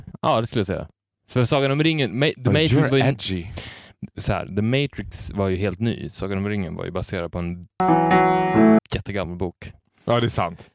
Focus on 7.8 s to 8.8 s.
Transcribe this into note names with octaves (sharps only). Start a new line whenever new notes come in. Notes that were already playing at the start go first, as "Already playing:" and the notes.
Already playing: F#3
E3
F#3
A2 A3 E4